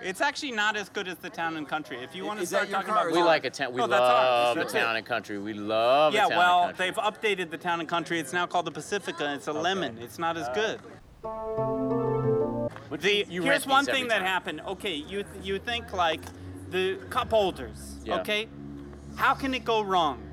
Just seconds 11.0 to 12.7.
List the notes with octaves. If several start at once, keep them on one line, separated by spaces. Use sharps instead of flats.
A3 A4
C3 A3
A#3 A4
C4
A#2 C4
D4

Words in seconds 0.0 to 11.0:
It's actually not as good as the Town and Country. If you want to start talking about is we that- like a town. We Oh, love a That's town and country. We love. Yeah, a town well, and country. they've updated the town and country. It's now called the Pacifica. It's a lemon. It's not as uh, good.